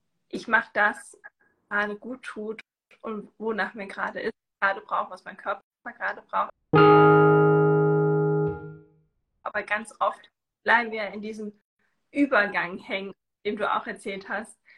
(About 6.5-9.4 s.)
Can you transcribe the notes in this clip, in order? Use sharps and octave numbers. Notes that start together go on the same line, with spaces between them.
D#3 G#4 F6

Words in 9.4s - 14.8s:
Aber ganz oft bleiben wir in diesem Übergang hängen, dem du auch erzählt hast.